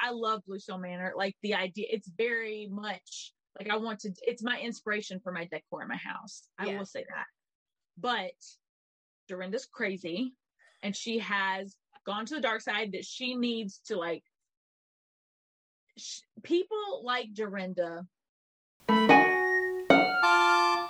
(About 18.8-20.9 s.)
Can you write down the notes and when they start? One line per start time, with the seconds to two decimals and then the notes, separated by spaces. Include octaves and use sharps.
18.89 A3 B5
19.09 F#4 F#5 G#5 A#6
19.90 F#5 F6
20.23 F4 A5 D6